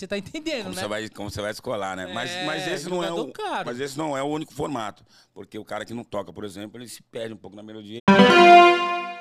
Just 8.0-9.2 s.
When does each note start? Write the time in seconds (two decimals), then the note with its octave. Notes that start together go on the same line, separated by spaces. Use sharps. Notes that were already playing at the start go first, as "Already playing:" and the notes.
8.08 G3
8.19 B3
8.30 F4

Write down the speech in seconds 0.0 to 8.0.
Você tá entendendo, Como né? você vai, como você vai descolar, né? mas, É, mas esse não é jogador o, caro. mas esse não é o único formato, porque o cara que não toca, por exemplo, ele se perde um pouco na melodia,